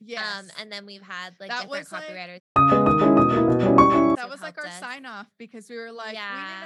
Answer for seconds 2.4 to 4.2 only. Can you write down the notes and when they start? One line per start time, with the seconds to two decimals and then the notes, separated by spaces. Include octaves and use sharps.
2.56 C#3 D#6
2.72 G#3 B3
2.86 D#3 D#6
3.01 G#3 C#4 E4
3.17 B2 D#6
3.32 A#3 E4
3.48 B2
3.63 G3 C#4 E4
3.78 G3 C#6
3.93 C#4 E4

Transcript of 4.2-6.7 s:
that was like our us. sign off because we were like Yeah.